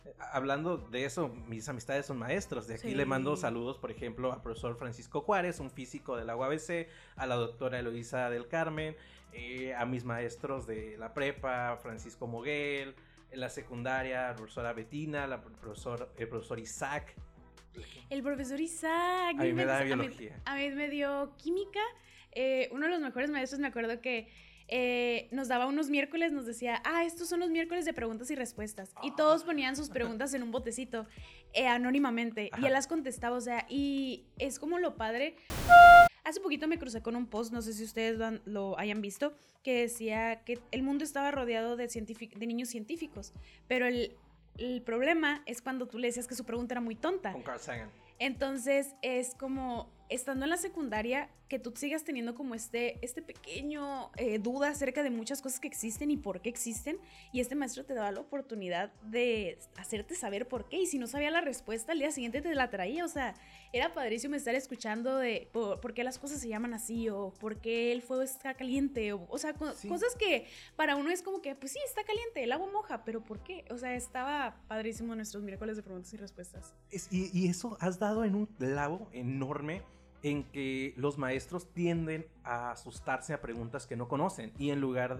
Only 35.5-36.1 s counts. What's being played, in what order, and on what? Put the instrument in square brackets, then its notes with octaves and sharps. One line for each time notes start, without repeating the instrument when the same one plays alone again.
[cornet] F5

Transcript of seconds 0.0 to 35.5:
Hablando de eso, mis amistades son maestros. De aquí le mando saludos, por ejemplo, al profesor Francisco Juárez, un físico de la UABC, a la doctora Eloisa del Carmen, eh, a mis maestros de la prepa, Francisco Moguel, en la secundaria, la profesora Betina, la profesor, el profesor Isaac. El profesor Isaac. A mí me da biología. A mí, me dio química. Eh, uno de los mejores maestros, me acuerdo que eh, nos daba unos miércoles, nos decía, ah, estos son los miércoles de preguntas y respuestas. Y todos ponían sus preguntas en un botecito, eh, anónimamente, y él las contestaba, o sea, y es como lo padre.